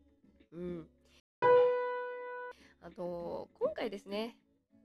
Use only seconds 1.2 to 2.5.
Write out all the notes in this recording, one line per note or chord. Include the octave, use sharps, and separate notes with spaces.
B4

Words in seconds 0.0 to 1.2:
うん。